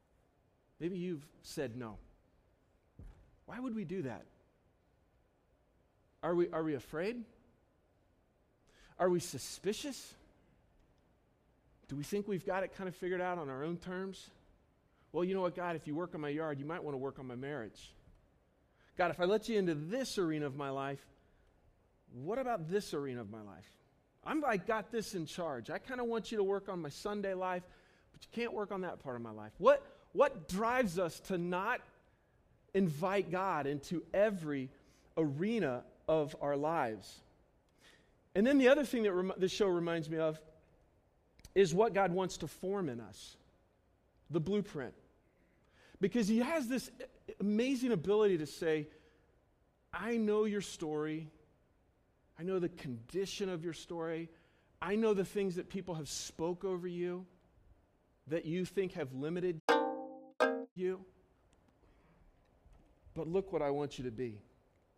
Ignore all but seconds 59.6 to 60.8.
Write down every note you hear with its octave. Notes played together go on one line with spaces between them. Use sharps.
D#3 C4 D4
A#3 C4 D#5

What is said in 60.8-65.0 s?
you. But look what I want you to be.